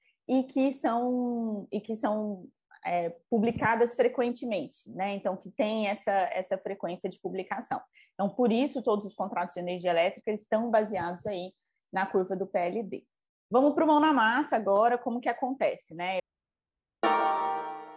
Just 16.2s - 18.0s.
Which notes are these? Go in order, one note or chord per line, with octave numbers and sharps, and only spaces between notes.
D#3 G4 A4 A#4